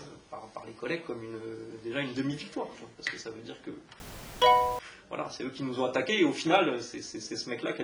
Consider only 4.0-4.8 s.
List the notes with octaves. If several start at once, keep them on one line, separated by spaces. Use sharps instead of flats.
B4 D#5 F#5 B5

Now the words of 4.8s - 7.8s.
voilà, c'est eux qui nous ont attaqués et au final, c'est ce mec-là qui a